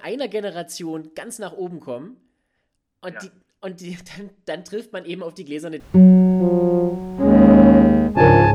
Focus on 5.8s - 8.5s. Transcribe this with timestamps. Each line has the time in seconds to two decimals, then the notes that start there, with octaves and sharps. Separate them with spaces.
5.94 F#3
6.41 F3
7.20 D#2 G#3 C#4
8.17 C#2 G#2 C#3 F3 D4 A#4 G#5 A5